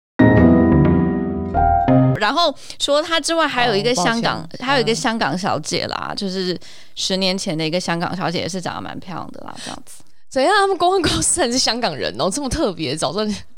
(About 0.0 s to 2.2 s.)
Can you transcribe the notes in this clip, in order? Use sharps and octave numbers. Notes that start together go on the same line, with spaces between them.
D#1 G#2 A#6
F2 G3 B3 E4
D2
F2
D#1 F5 G5
C3 D#5